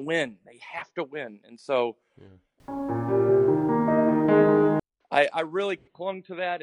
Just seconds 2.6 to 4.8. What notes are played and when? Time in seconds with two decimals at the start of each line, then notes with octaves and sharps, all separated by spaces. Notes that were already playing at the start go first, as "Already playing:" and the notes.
2.68 C#4
2.89 A#2
3.08 G3
3.28 C3
3.48 D#3
3.69 A#3
3.88 D#4
4.08 D#3
4.28 G#3
4.48 D#3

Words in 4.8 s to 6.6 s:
I I really clung to that.